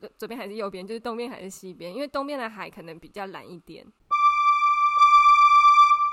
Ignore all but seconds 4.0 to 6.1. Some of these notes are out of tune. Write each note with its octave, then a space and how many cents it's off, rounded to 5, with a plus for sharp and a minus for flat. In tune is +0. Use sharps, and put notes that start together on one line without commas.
D6 +0
D6 +0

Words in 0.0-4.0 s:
左边还是右边，就是东边还是西边？因为东边的海可能比较蓝一点。